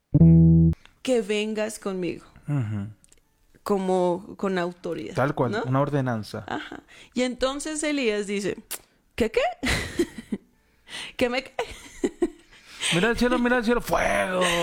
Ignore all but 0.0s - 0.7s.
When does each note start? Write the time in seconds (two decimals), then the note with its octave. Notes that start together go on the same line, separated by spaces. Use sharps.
0.14 D3
0.20 E2 E3